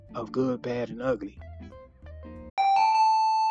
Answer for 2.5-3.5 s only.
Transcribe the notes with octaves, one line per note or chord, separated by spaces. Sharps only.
G5
A5
A5